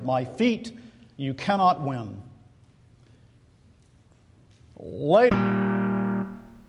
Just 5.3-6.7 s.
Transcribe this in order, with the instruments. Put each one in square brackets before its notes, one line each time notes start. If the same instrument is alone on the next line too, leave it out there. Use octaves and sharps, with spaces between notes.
[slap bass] A#2 G3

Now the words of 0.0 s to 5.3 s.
my feet. You cannot win. Lay